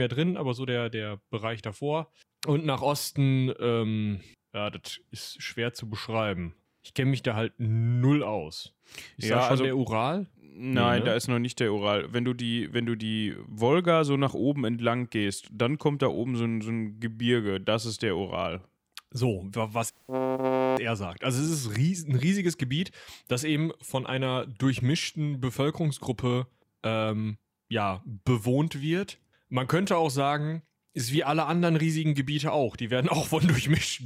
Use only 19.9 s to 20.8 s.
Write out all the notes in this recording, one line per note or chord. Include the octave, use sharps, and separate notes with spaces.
C3
C3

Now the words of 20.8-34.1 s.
er sagt. Also es ist ries ein riesiges Gebiet, das eben von einer durchmischten Bevölkerungsgruppe ähm, ja, bewohnt wird. Man könnte auch sagen, ist wie alle anderen riesigen Gebiete auch. Die werden auch von durchmischten